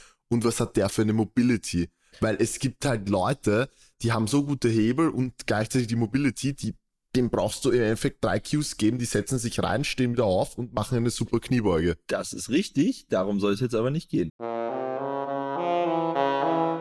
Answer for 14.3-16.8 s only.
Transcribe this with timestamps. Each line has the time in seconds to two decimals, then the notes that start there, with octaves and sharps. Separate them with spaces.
14.40 A#2
14.70 C3
14.99 C#3
15.27 C#3
15.57 F3
15.86 E3
16.15 C#3
16.44 E3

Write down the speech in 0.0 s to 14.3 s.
und was hat der für eine Mobility. Weil es gibt halt Leute, die haben so gute Hebel und gleichzeitig die Mobility, die dem brauchst du im Endeffekt drei Cues geben, die setzen sich rein, stehen wieder auf und machen eine super Kniebeuge. das ist richtig, darum soll es jetzt aber nicht gehen.